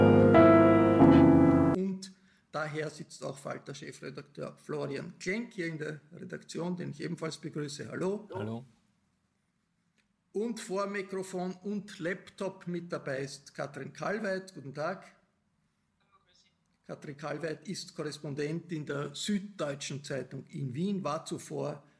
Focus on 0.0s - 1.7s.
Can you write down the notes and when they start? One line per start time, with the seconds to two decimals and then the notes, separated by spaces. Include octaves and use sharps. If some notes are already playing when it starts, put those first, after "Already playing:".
Already playing: G#1 G#2 F3 G#3 A#3 B3 A#4
0.34 E4 E5
0.99 F#1 F2 C#3 E3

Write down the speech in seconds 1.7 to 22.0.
Und daher sitzt auch Falter-Chefredakteur Florian Klenk hier in der Redaktion, den ich ebenfalls begrüße. Hallo. Hallo. Und vor Mikrofon und Laptop mit dabei ist Katrin Kalweit. Guten Tag. Katrin Kalweit ist Korrespondentin der Süddeutschen Zeitung in Wien, war zuvor